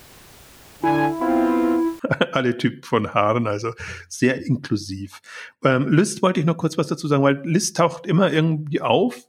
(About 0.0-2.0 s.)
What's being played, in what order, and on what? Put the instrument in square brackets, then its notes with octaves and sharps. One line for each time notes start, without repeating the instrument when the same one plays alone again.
[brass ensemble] D3 G#5 [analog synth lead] E4
[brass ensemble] B3 C4 F4 [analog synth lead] E4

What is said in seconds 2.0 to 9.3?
alle Typen von Haaren, also sehr inklusiv. Ähm, List wollte ich noch kurz was dazu sagen, weil List taucht immer irgendwie auf,